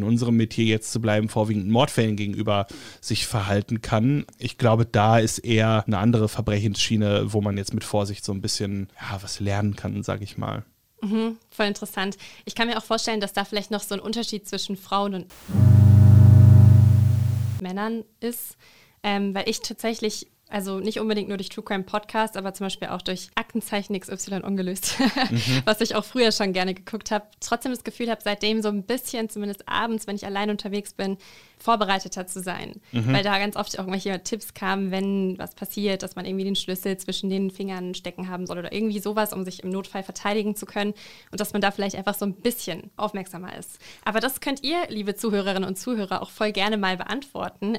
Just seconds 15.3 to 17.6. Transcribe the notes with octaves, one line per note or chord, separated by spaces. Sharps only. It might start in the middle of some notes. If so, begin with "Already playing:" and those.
G2 B2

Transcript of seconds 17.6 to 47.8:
Männern ist, ähm, weil ich tatsächlich also nicht unbedingt nur durch True Crime Podcast, aber zum Beispiel auch durch Aktenzeichen XY ungelöst, mhm. was ich auch früher schon gerne geguckt habe. Trotzdem das Gefühl habe, seitdem so ein bisschen, zumindest abends, wenn ich allein unterwegs bin, vorbereiteter zu sein. Mhm. Weil da ganz oft irgendwelche Tipps kamen, wenn was passiert, dass man irgendwie den Schlüssel zwischen den Fingern stecken haben soll oder irgendwie sowas, um sich im Notfall verteidigen zu können und dass man da vielleicht einfach so ein bisschen aufmerksamer ist. Aber das könnt ihr, liebe Zuhörerinnen und Zuhörer, auch voll gerne mal beantworten.